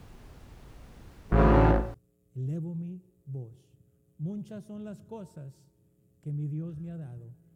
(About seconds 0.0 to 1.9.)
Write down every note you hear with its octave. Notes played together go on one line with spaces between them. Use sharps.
A1 D2 A2 C#3